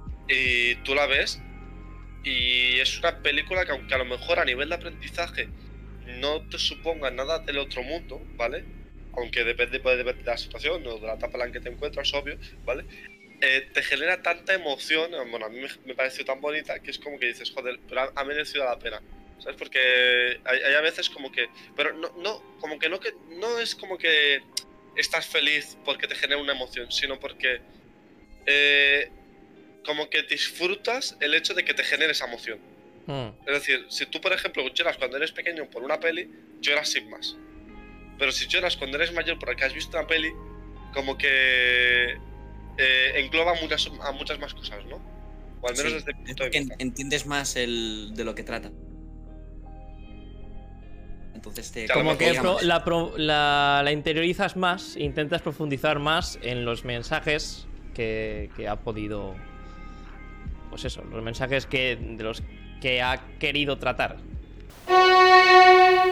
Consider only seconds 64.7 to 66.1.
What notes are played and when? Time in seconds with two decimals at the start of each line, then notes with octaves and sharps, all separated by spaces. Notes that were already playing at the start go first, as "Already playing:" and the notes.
64.91 F#4